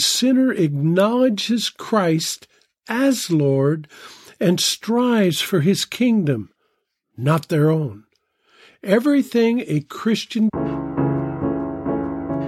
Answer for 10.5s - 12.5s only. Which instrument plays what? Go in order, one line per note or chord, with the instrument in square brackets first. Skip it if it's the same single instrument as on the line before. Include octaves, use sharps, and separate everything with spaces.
[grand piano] C#2 C#3 E3 A3 C#4
C#2 C#3 E3 A3 C#4
C#2 C#3 E3 A3 C#4
C#2 C#3 E3 A3 C#4
C#3 E3 C#4 E4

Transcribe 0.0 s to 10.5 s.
sinner acknowledges Christ as Lord and strives for his kingdom, not their own. Everything a Christian